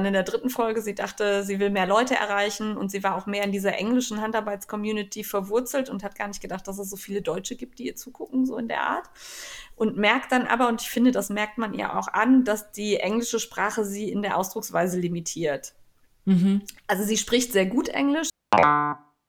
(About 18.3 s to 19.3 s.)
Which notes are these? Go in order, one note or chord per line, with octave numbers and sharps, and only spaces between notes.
G#2
E2
D3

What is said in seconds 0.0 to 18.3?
in der dritten Folge. Sie dachte, sie will mehr Leute erreichen und sie war auch mehr in dieser englischen Handarbeits-Community verwurzelt und hat gar nicht gedacht, dass es so viele Deutsche gibt, die ihr zugucken, so in der Art. Und merkt dann aber, und ich finde, das merkt man ihr auch an, dass die englische Sprache sie in der Ausdrucksweise limitiert. Mhm. Also sie spricht sehr gut Englisch,